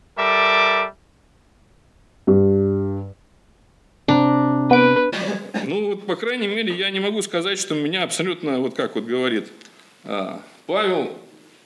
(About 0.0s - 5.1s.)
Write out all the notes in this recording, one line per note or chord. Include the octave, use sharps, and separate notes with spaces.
G3 A4 A#4 E5 D6
G2
C3 D4 A#5
B3 B4 D7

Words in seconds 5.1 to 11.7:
Ну, вот, по крайней мере, я не могу сказать, что меня абсолютно, вот как вот говорит а, Павел,